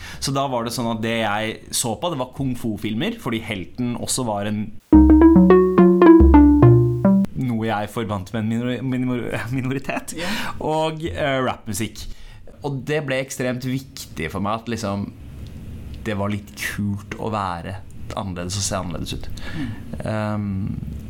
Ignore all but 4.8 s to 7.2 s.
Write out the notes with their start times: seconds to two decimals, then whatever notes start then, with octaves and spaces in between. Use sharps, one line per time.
4.93 C#2 D#4
5.10 D#4
5.21 E4
5.36 F#3
5.50 F#4
5.78 F#3 F4
6.02 F4
6.06 E4
6.20 C#2
6.34 D4
6.62 B2 F4
7.05 G3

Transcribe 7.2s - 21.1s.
noe jeg forbandt med en minor minor minoritet, yeah. og eh, rappmusikk. Og det ble ekstremt viktig for meg at liksom det var litt kult å være annerledes og se annerledes ut. Um,